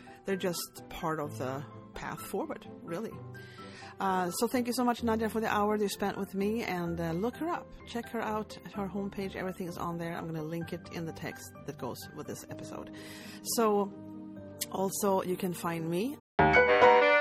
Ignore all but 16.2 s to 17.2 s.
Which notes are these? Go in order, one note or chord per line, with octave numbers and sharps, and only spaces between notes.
D#2
B4 F#6 C#7
G2 B2
B4 F#5 A#5
D4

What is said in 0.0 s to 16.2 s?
They're just part of the path forward, really. Uh, so thank you so much, Nadia, for the hour you spent with me. And uh, look her up. Check her out at her homepage. Everything is on there. I'm going to link it in the text that goes with this episode. So also, you can find me.